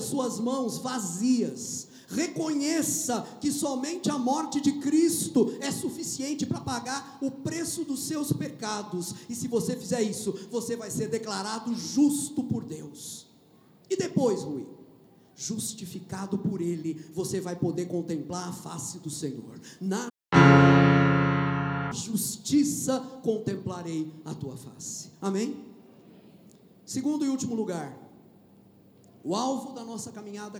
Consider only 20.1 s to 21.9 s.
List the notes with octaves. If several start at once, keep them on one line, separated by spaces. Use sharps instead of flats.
F2 C#3 F3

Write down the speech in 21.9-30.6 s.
justiça contemplarei a tua face. Amém? Segundo e último lugar, o alvo da nossa caminhada